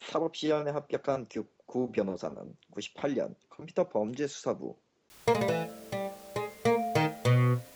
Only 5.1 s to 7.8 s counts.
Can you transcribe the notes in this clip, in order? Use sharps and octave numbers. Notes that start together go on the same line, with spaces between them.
A#3
G#3
G3
E3
G3
G#3
A#3
D#3
B2